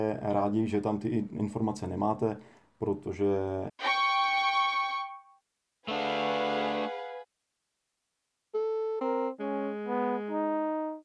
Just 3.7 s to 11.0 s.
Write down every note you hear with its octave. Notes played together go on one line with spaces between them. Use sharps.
G5 C#6
A3 D4 G#4 B4 F5 F#5
A4
C4 A#4
G#3 C#4
B3
D#4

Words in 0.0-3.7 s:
rádi, že tam ty informace nemáte, protože